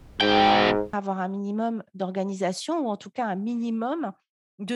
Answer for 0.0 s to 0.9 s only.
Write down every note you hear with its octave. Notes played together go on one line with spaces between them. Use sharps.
G#2 B2 G5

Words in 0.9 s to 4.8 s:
avoir un minimum d'organisation ou en tout cas un minimum de